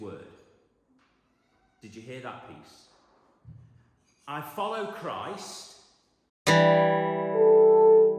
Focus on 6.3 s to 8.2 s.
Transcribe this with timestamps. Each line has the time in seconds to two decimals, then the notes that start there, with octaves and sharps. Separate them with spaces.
6.47 E3 G3
7.35 A4